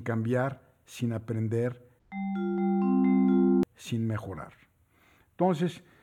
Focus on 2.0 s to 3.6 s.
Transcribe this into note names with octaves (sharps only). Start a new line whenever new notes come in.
G3
F4
G3
C4
G3
F4